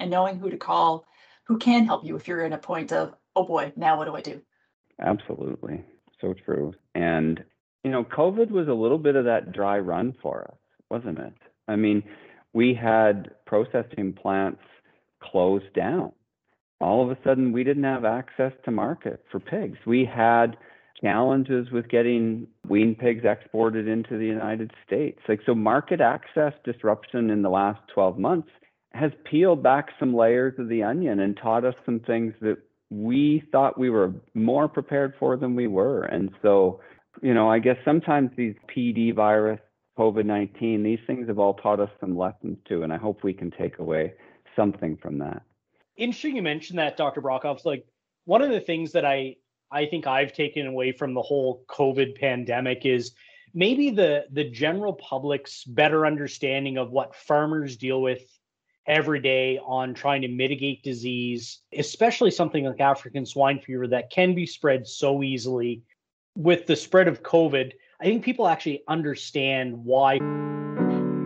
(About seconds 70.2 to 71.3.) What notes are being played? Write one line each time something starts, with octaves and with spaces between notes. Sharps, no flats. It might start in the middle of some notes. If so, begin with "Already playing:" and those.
Already playing: D3 G#3
D3 F#3 B3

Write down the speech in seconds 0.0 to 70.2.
and knowing who to call, who can help you if you're in a point of, oh boy, now what do I do? Absolutely, so true. And you know, COVID was a little bit of that dry run for us, wasn't it? I mean, we had processing plants closed down. All of a sudden, we didn't have access to market for pigs. We had challenges with getting wean pigs exported into the United States. Like, so market access disruption in the last 12 months has peeled back some layers of the onion and taught us some things that we thought we were more prepared for than we were. And so you know, I guess sometimes these PD virus, COVID 19, these things have all taught us some lessons too. And I hope we can take away something from that. Interesting you mentioned that, Dr. Brockhoff. Like one of the things that I I think I've taken away from the whole COVID pandemic is maybe the the general public's better understanding of what farmers deal with every day on trying to mitigate disease, especially something like African swine fever that can be spread so easily with the spread of COVID, I think people actually understand why